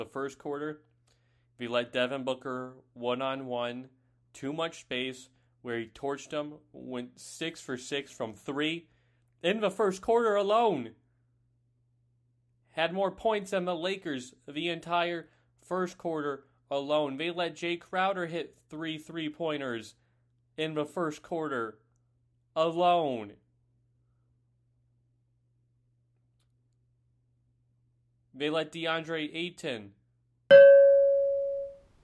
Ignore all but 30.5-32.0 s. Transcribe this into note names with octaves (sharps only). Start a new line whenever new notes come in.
C#5